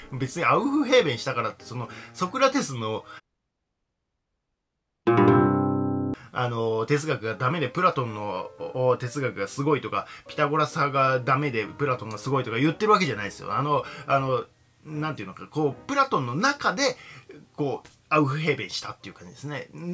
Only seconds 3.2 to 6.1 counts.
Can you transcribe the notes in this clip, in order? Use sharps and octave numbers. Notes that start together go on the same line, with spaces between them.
A#2
G2
C3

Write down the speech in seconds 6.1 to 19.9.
あの、哲学がダメでプラトンの哲学がすごいとか、ピタゴラス派がダメでプラトンがすごいとか言ってるわけじゃないですよ。あの、あの、なんていうのか、こう、プラトンの中で、こう、アウフヘーベンしたっていう感じですね。